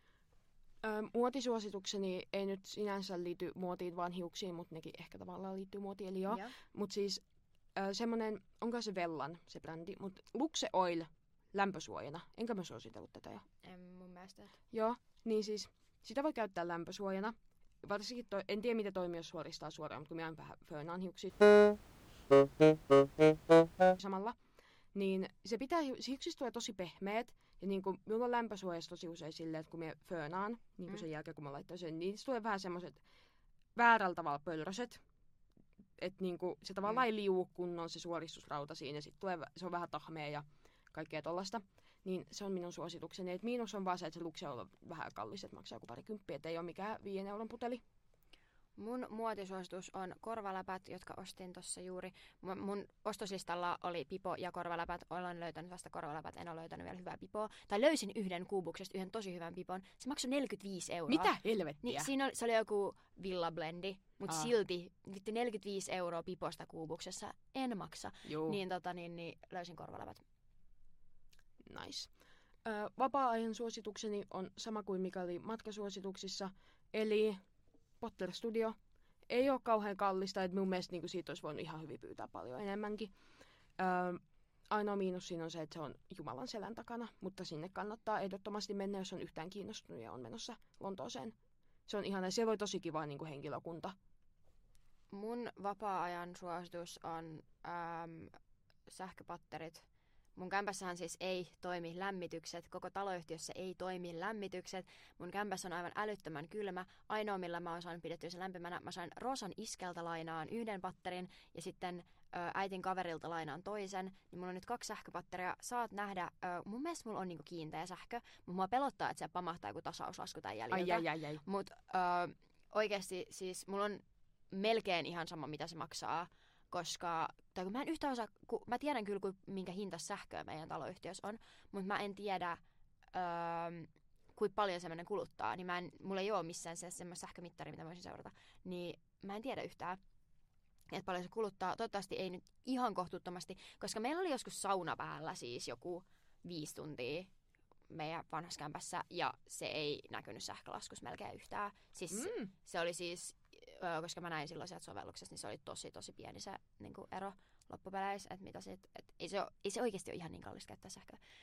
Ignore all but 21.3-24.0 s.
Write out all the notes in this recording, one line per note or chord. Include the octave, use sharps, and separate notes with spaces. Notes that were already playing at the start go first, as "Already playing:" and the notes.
G#3
C#3
D#3
C#3
D#3
E3
F#3